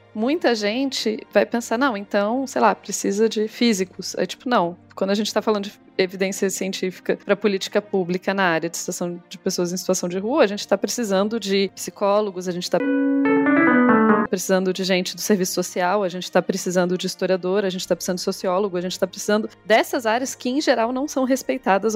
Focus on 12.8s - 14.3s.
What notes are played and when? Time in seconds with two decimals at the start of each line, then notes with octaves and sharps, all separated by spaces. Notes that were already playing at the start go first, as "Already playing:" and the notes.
Already playing: C#4 B4
13.25 A4
13.46 D4
13.57 E4
13.67 B3 D4
13.89 A3
14.09 G#3 A#3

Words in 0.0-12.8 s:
muita gente vai pensar, não, então, sei lá, precisa de físicos. É tipo, não. Quando a gente está falando de evidência científica para política pública na área de situação de pessoas em situação de rua, a gente está precisando de psicólogos, a gente está